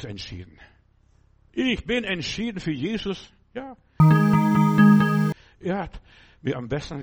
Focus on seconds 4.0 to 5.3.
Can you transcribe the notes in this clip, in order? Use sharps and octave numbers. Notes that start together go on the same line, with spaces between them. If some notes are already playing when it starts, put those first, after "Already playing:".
Already playing: D#3
G#3
D#3
D#3
G#3
G#3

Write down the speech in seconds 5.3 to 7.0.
Er hat mir am besten